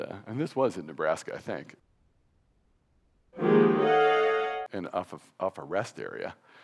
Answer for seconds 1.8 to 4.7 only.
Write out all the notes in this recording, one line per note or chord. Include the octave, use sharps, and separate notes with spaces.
D#3 F3 F#3 G#3 A#3 G4
A4 C#5 D#5 F5 F#5